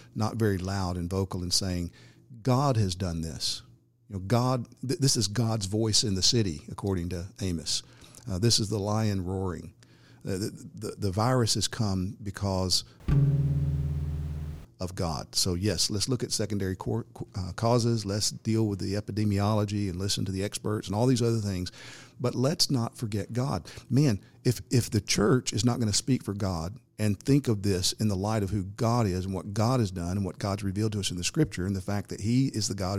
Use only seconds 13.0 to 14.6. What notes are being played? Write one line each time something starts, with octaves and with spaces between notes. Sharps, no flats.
D#2 C#3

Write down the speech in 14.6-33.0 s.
of God. So, yes, let's look at secondary cor- uh, causes. Let's deal with the epidemiology and listen to the experts and all these other things. But let's not forget God. Man, if, if the church is not going to speak for God and think of this in the light of who God is and what God has done and what God's revealed to us in the scripture and the fact that He is the God